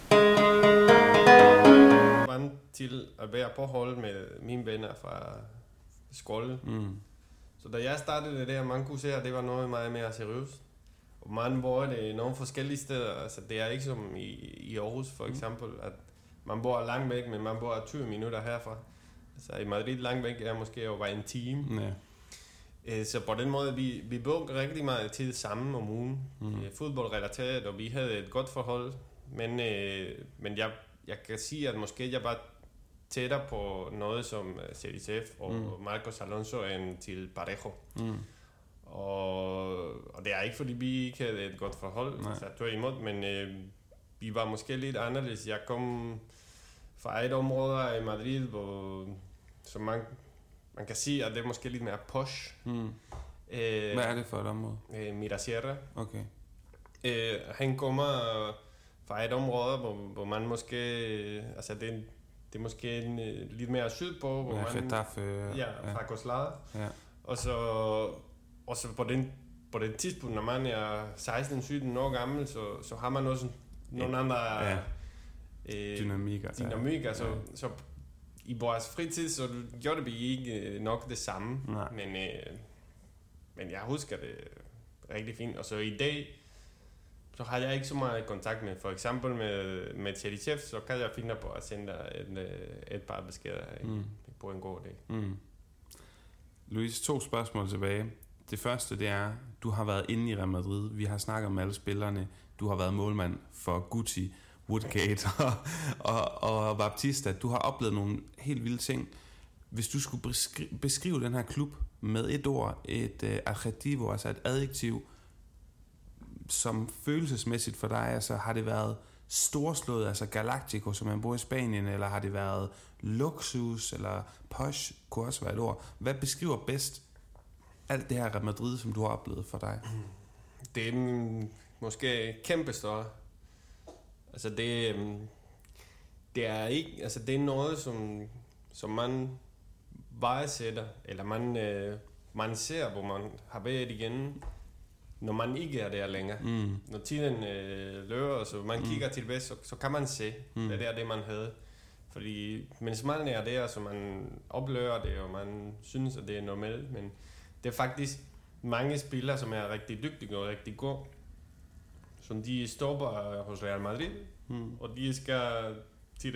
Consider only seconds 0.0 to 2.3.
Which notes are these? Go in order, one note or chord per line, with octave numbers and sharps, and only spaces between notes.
G#3
G#3
G#3
G#2 A#3
G#3
B3
G#2
G#3 C#4
A#2